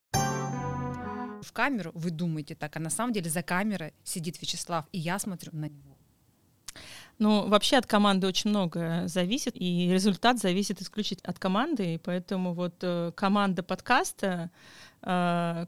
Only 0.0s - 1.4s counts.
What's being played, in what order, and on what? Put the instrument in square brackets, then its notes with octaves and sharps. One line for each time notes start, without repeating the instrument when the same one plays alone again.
[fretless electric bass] C#3 F#3 [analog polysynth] A3 G4 [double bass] C4 [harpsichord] G5
[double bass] F1 [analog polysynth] B3
[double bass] G#3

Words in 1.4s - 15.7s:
в камеру, вы думаете так, а на самом деле за камерой сидит Вячеслав, и я смотрю на него. Ну, вообще от команды очень много зависит, и результат зависит исключительно от команды, и поэтому вот э, команда подкаста, э,